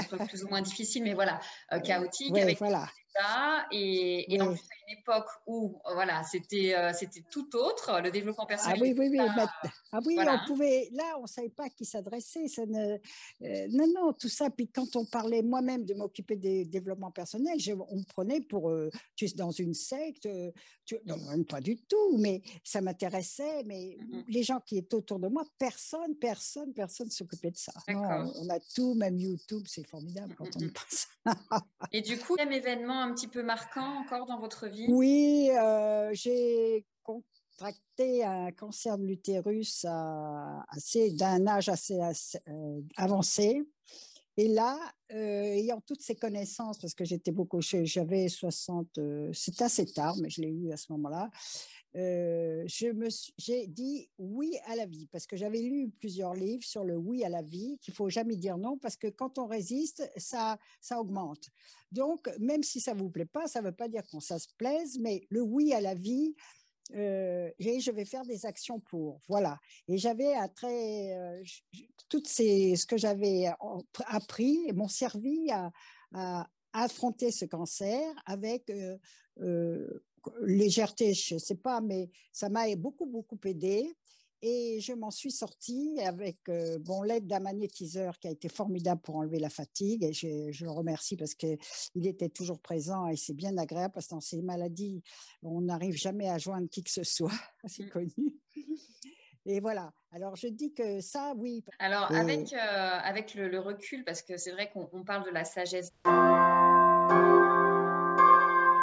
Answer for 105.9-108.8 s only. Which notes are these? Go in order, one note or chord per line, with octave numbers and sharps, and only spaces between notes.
F3 C4 E5 D6
F3 C#4 G4 C#6
C5 C#5 D6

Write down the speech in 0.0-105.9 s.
épreuves plus ou moins difficiles, mais voilà, chaotique, avec voilà. ça. Et, et en plus, une époque où voilà, c'était euh, c'était tout autre, le développement personnel. Ah oui, oui, oui. ah oui, on pouvait, là, on ne savait pas à qui s'adresser. Ça ne, euh, non, non, tout ça. Puis quand on parlait moi-même de m'occuper des développements personnels, on me prenait pour, tu es dans une secte, tu, non, même pas du tout, mais ça m'intéressait. Mais les gens qui étaient autour de moi, personne, personne, personne s'occupait de ça. on a tout, même YouTube, c'est formidable quand on y passe. Et du coup, un événement un petit peu marquant encore dans votre vie? Oui, euh, j'ai contracté un cancer de l'utérus d'un âge assez, euh, avancé. Et là, euh, ayant toutes ces connaissances, parce que j'étais beaucoup, j'avais 60, c'est assez tard, mais je l'ai eu à ce moment-là, euh, j'ai dit oui à la vie parce que j'avais lu plusieurs livres sur le oui à la vie, qu'il faut jamais dire non parce que quand on résiste, ça, ça augmente. Donc, même si ça vous plaît pas, ça veut pas dire qu'on ça se plaise, mais le oui à la vie, euh, et je vais faire des actions pour. Voilà. Et j'avais très, euh, toutes ces, ce que j'avais appris m'ont servi à, à, affronter ce cancer avec euh, euh légèreté, je ne sais pas, mais ça m'a beaucoup, beaucoup aidé. Et je m'en suis sortie avec euh, bon, l'aide d'un magnétiseur qui a été formidable pour enlever la fatigue. Et je, je le remercie parce qu'il était toujours présent et c'est bien agréable parce que dans ces maladies, on n'arrive jamais à joindre qui que ce soit. C'est mm. connu. Et voilà. Alors, je dis que ça, oui. Alors, avec, euh, avec le, recul, parce que c'est vrai qu'on parle de la sagesse